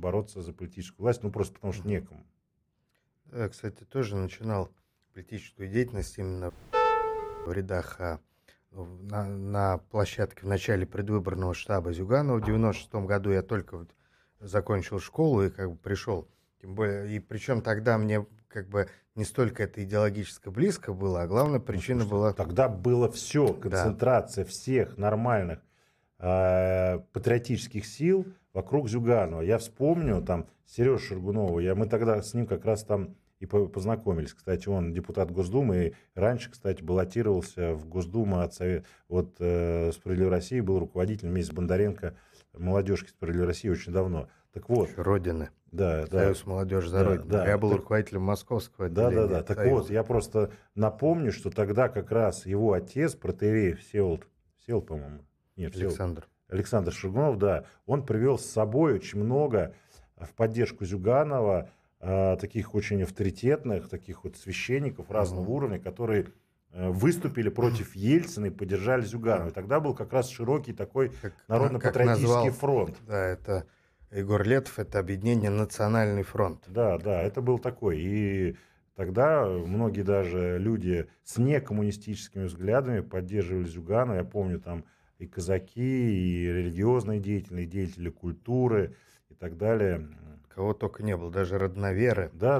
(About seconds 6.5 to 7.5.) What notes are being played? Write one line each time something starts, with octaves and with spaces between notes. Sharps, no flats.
A4 B4
A#4
A4
G#4